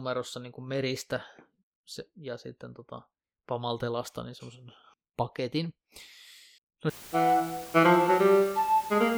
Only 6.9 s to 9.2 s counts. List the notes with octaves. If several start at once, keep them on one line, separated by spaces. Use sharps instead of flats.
E3 F#5
E3
F3 A5
F#3
G3
A5
G#3
A#3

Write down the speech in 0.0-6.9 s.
numerossa niin kuin meristä se, ja sitten tota, Pamaltelasta niin semmoisen paketin. No